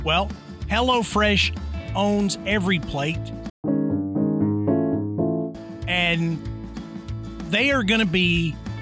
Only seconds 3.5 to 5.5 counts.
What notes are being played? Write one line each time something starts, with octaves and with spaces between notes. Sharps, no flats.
D#3 G#3 C#4
G2
D#3 G#3 C#4
G#2
E3 A3 C#4 F4
G#2
E3 A3 C#4 F4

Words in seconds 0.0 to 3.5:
Well, HelloFresh owns Every Plate,